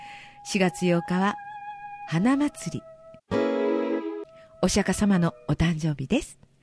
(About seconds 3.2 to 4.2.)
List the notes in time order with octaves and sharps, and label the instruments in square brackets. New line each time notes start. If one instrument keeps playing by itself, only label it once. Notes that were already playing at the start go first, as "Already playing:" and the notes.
[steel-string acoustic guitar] A#3 C#4 B4 [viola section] E4 G#4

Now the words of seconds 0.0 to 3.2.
4月8日は、花祭り、